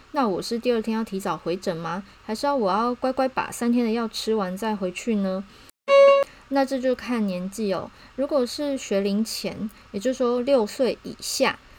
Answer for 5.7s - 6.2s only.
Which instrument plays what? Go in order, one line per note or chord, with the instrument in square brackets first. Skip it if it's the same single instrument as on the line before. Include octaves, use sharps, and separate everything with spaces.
[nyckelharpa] C#5